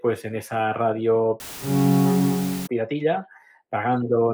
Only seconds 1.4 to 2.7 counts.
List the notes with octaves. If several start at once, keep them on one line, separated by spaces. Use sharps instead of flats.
C#3 F#3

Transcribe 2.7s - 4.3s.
piratilla, pagando